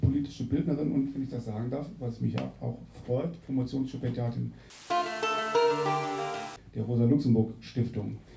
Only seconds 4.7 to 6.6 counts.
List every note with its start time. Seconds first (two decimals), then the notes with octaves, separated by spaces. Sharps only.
4.90 A3 F4
5.06 A3
5.22 A3 A4
5.38 A3
5.54 A3 A#4
5.70 D3
5.86 D3 G4
6.03 D3
6.18 A#3
6.34 A2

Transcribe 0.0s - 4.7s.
politische Bildnerin und, wenn ich das sagen darf, was mich auch freut, Promotionsstipendiatin